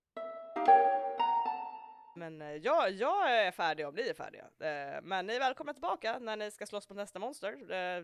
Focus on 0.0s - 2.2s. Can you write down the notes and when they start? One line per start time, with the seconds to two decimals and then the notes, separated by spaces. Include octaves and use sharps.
0.16 E5
0.56 D#4 G4 F5
0.68 A#4 C#5 G5
1.18 F#5 A#5
1.45 A5